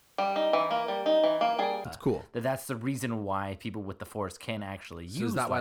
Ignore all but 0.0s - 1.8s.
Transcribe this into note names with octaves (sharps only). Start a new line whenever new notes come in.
G3
D#4
E3
A#3
G3
D#4
E3
A#3
G3 G#4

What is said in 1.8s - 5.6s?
It's Hmm. cool. That that's the reason why people with the force can actually use is that why